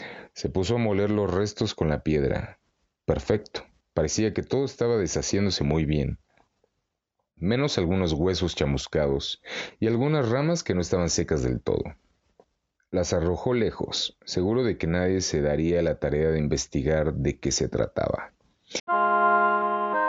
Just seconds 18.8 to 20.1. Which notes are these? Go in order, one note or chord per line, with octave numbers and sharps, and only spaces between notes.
G#3 F4 F5
D#4 C5